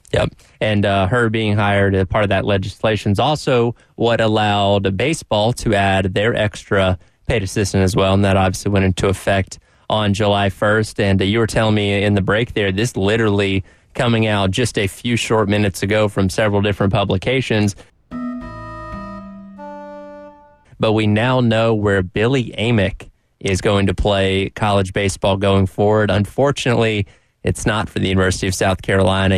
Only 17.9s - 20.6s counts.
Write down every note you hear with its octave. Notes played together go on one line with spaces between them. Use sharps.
B3 D#5 E5
A1 E4 D#5
G3
D4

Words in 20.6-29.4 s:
But we now know where Billy Amick is going to play college baseball going forward. Unfortunately, it's not for the University of South Carolina.